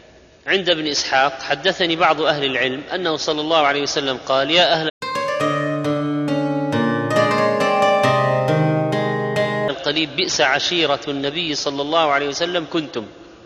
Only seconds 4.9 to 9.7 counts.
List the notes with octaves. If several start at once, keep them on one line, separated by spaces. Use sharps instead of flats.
C5
C#5
D5
D3 D#5
D3
C#4
A#2
D#5
G#3 D5
C5
C#5
C4 D5
D5
C3 D#5
D#3
G#3
G#3